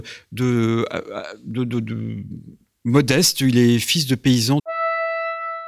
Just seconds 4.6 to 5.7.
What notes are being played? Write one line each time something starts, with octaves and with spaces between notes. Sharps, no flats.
E5